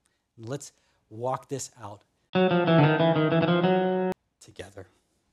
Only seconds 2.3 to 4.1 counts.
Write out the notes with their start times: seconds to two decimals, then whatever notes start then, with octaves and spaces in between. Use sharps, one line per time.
2.35 F#3
2.51 F3
2.67 E3
2.78 D3
2.83 D#3
3.00 E3
3.16 D#3
3.32 E3
3.42 E3
3.48 F3
3.64 F#3